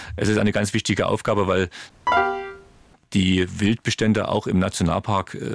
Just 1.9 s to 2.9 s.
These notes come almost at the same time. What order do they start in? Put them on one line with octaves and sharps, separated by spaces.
B5 F5 G4